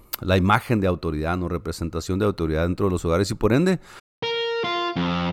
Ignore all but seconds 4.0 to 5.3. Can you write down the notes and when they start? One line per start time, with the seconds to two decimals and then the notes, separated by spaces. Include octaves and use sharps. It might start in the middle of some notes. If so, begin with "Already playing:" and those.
4.23 A#4
4.64 F4
4.96 F2